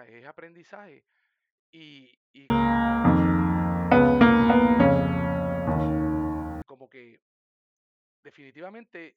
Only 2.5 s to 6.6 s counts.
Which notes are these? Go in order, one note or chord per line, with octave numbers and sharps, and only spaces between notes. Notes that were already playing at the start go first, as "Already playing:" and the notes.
Already playing: C#2 C#3 A#3
F2 D#3
C#2 C#3 B3
A#3
B3
F2 C#3 C#4
D#2 D#3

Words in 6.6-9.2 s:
como que definitivamente